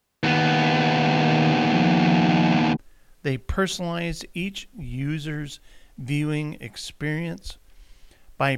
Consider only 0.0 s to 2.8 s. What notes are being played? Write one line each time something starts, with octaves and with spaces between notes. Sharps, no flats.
D#2 D#3 B3
F3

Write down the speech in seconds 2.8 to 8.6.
they personalize each user's viewing experience by